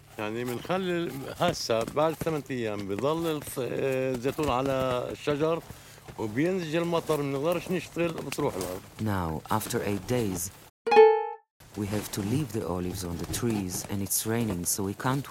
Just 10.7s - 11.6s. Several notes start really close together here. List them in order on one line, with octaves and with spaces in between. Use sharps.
A#4 G#5 A4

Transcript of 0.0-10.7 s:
يعني بنخلي هسه بعد ثمان ايام بضل الف- الزيتون على الشجر وبينزل المطر ما بنقدرش نشتغل بتروح الارض Now, after eight days,